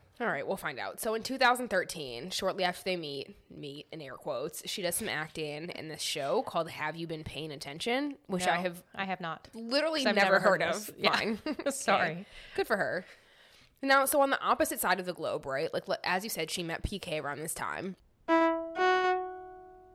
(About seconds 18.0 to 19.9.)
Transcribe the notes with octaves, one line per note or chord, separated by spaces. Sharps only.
E4
F#4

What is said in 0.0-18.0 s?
All right, we'll find out. So in 2013, shortly after they meet, meet in air quotes, she does some acting in this show called Have You Been Paying Attention, which I have I have not. Literally never, never heard, heard of. Yeah. Fine. Sorry. Okay. Good for her. Now, so on the opposite side of the globe, right? Like as you said, she met PK around this time.